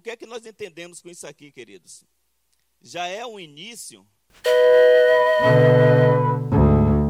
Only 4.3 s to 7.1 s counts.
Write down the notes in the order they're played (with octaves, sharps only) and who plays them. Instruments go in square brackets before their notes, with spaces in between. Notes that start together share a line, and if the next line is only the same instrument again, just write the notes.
[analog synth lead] B4 [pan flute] D#5
[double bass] B2 D3
[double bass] D2 [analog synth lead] G#2